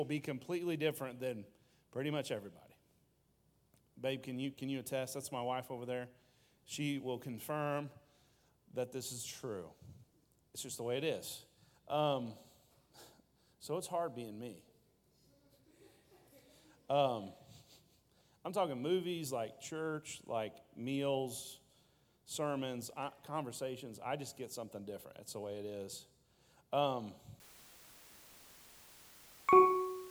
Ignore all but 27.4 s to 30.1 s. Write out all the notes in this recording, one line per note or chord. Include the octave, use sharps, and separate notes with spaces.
F#4 C#6